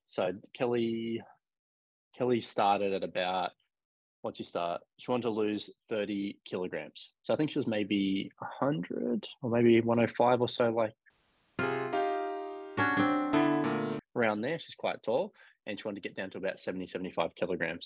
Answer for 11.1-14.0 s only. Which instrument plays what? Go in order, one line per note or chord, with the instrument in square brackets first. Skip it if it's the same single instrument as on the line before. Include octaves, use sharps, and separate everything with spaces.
[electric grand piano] C3 G#4 [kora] F4
[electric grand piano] D#4 G4 F5
[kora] C#4 D4 F#4
C4 D4
[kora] D3 B3 A4 [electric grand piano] E4
[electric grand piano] A#2 A3 A#4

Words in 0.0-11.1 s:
So Kelly, Kelly started at about what she start? She wanted to lose 30 kilograms. So I think she was maybe 100 or maybe 105 or so, like